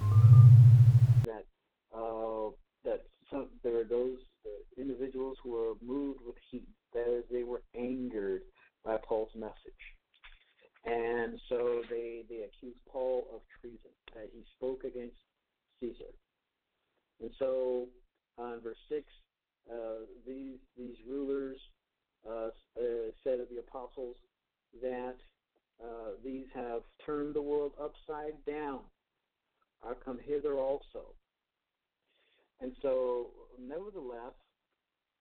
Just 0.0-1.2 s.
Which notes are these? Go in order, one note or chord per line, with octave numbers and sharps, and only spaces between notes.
G#2
A#2
C3
A#2
A#2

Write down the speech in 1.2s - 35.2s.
that uh, that some, there are those individuals who were moved with heat. That is, they were angered by Paul's message. And so they, they accused Paul of treason, that he spoke against Caesar. And so uh, in verse 6, uh, these, these rulers uh, uh said of the apostles that uh, these have turned the world upside down, are come hither also. And so, nevertheless,